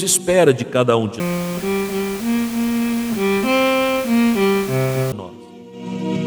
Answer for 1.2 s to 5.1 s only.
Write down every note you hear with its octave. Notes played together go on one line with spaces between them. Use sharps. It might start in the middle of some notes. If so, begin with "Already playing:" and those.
Already playing: F3
G3
G3
A#3
A#3
G3
C4
A#3
G3
C3